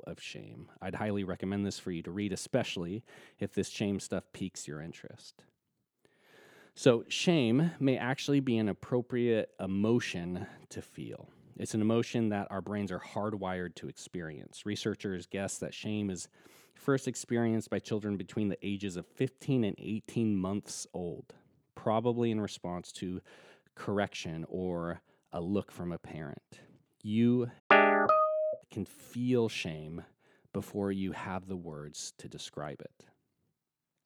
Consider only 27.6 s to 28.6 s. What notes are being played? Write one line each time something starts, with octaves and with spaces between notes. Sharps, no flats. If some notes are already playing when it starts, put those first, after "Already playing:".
G#3 D4 G4 E5
D#5